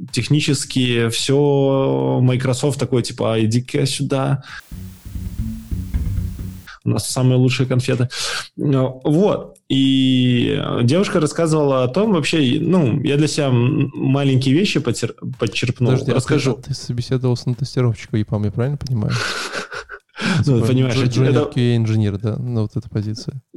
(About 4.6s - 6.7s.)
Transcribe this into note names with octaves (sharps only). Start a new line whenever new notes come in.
F#2
G2
F#2
G2
A2
F#2
E2
G2
F#2
F#2